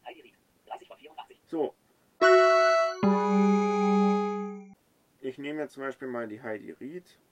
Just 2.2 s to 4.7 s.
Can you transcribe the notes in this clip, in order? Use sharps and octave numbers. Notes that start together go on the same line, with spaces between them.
F#4 E5 C#6 F#6
G3 G#4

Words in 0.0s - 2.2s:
Heidi Ried. 30 von 84. So,